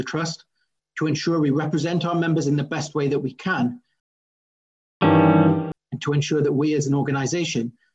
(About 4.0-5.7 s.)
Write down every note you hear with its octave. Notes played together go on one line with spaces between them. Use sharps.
G2 D#3 E3 G3 C#4